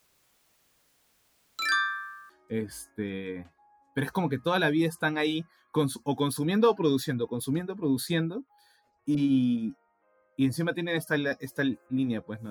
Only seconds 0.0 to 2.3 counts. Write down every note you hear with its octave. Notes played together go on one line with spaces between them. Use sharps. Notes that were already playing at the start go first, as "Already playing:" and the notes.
D6 E6 G6 A6 D7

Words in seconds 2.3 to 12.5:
este, pero es como que toda la vida están ahí o consumiendo o produciendo, consumiendo produciendo, y, encima tienen esta, esta línea, pues, ¿no?